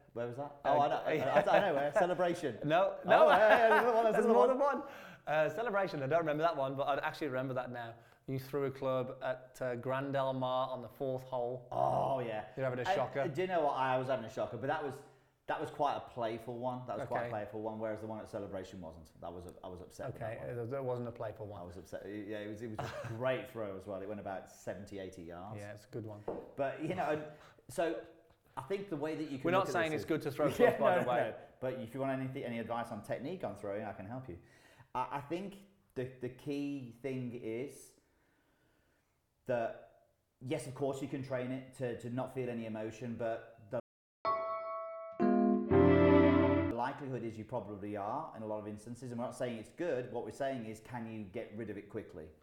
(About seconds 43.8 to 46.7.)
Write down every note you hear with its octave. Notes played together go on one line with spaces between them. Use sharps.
E5 C#6
G#3 B3 F4
F#2 C3 F3 D4 E4